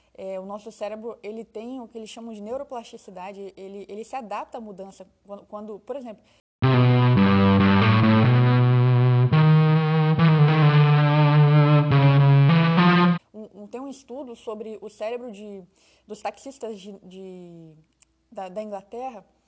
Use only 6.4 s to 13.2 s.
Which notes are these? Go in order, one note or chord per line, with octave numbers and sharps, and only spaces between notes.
C3
B2
G2
G2
A2
A2
B2
D#3
E3
D#3
D3
D#3
D3
C#3
C#3
E3
F3